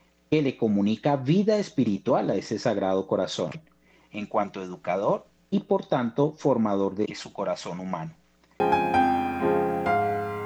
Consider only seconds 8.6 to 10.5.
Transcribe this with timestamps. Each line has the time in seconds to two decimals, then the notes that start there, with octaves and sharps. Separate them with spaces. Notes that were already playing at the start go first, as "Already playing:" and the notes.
Already playing: F2 C#3 F3 G#3 G5 G#5
8.72 G#5
8.94 F2 G5
9.40 C#3 F3 G#3
9.86 G#2 F5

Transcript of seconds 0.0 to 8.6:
que le comunica vida espiritual a ese sagrado corazón, en cuanto educador y por tanto formador de su corazón humano.